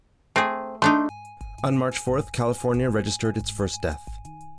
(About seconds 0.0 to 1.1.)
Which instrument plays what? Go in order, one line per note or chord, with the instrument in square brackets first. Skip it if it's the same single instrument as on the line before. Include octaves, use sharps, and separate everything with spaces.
[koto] A3 G#4 [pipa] C4
[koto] A3 D4 D#4 [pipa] C6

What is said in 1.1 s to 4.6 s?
On March 4th, California registered its first death.